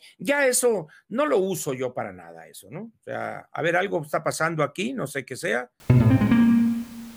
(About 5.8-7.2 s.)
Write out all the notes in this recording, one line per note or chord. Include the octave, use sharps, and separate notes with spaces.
B2
A2
C4
G#3
A#3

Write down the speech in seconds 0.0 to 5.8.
ya eso no lo uso yo para nada, eso, ¿no? O sea, a ver, algo está pasando aquí, no sé qué sea.